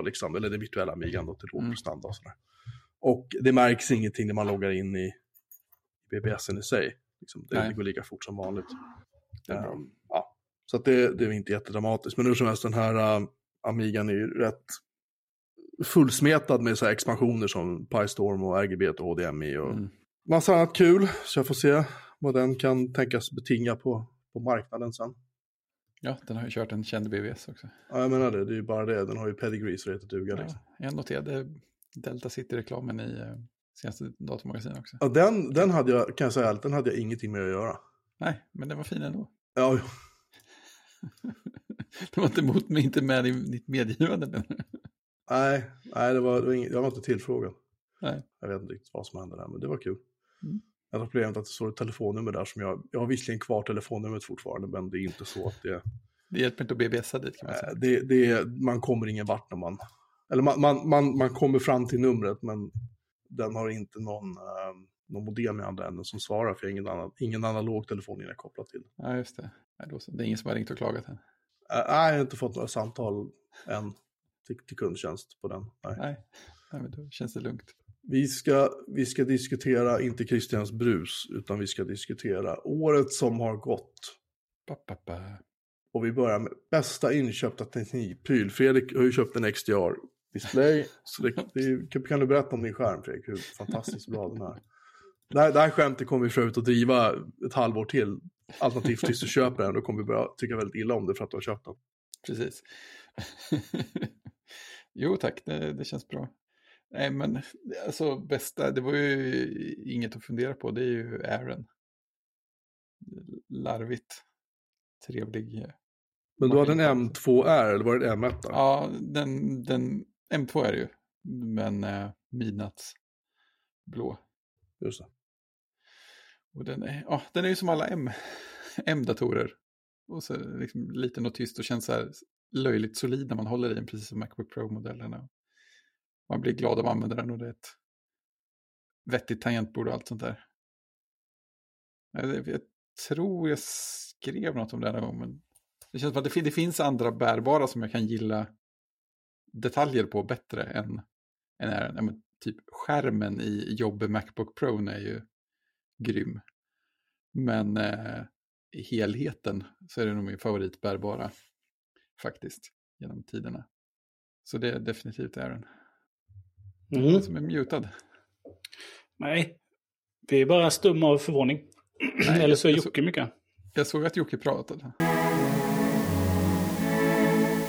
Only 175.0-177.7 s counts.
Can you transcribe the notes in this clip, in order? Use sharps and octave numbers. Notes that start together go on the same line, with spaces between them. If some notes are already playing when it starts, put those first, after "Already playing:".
Already playing: E3 B3 E4 G#4
C#3 E3 A3
F#2 E3 G#3
E3 A3 C#4 E4 A4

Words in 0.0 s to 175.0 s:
liksom, eller det virtuella Amigan då till låg Mm. prestanda och sådär. Och det märks ingenting när man loggar in i BBSen i sig. Liksom, det, Nej. går lika fort som vanligt. Ehm, ja. Så det, det är inte jättedramatiskt. Men hur som helst, den här uh, Amigan är ju rätt fullsmetad med så här expansioner som PyStorm och RGB och HDMI och Mm. massa annat kul. Så jag får se vad den kan tänkas betinga på, på marknaden sen. Ja, den har ju kört en känd BBS också. Ja, jag menar det. Det är ju bara det. Den har ju pedigree så det heter duga. Liksom. Ja, jag noterade Delta City-reklamen i eh, senaste datormagasin också. Ja, den, den hade jag, kan jag säga den hade jag ingenting med att göra. Nej, men den var fin ändå. Ja, det var inte mot mig, inte med i ditt medgivande. Nej, nej det var, det var inget, jag var inte tillfrågad. Nej. Jag vet inte riktigt vad som hände där, men det var kul. Mm. Jag har problemet att det står ett telefonnummer där som jag, jag har visserligen kvar telefonnumret fortfarande, men det är inte så att det, Det hjälper inte att BBSa dit kan man säga. eh, det, det man kommer ingen vart när man, eller man, man, man, man kommer fram till numret, men den har inte någon, eh, någon modem i andra änden som svarar, för jag har ingen, annan, ingen analog telefon jag kopplat till. Ja, just det. Det är ingen som har ringt och klagat än. Nej, jag har inte fått några samtal än till, till kundtjänst på den. Nej. Nej, Nej men då känns det lugnt. Vi ska, vi ska diskutera inte Christians brus, utan vi ska diskutera året som har gått. Pa, pa, pa. Och vi börjar med bästa inköpta teknikpryl. Fredrik har ju köpt en XDR-display. Så det, det, kan, du berätta om din skärm Fredrik, hur fantastiskt bra den är? Det här, det här skämtet kommer vi för övrigt att driva ett halvår till. Alternativt tills du köper den, då kommer vi börja tycka väldigt illa om det för att du har köpt den. Precis. jo tack, det, det känns bra. Nej men alltså bästa, det var ju inget att fundera på, det är ju Aaron. Larvigt. Trevlig. Men du hade en M2R, eller var det en M1? då? Ja, den, den M2 är det ju. Men eh, midnattsblå. Just det. Och den är, ja, den är ju som alla M, M-datorer. Och så liksom liten och tyst och känns så här löjligt solid när man håller i den, precis som Macbook Pro-modellerna. Man blir glad av att använda den och det är ett vettigt tangentbord och allt sånt där. Jag, jag tror jag skrev något om det här någon gång, men det känns som att det finns andra bärbara som jag kan gilla detaljer på bättre än, än är, ja, typ skärmen i jobb Macbook Pro är ju grym. Men eh, i helheten så är det nog min favorit bärbara faktiskt genom tiderna. Så det är definitivt Aaron. Mm. Som är mutad. Nej, vi är bara stumma av förvåning. Eller så är jag så- Jocke mycket. Jag såg att Jocke pratade.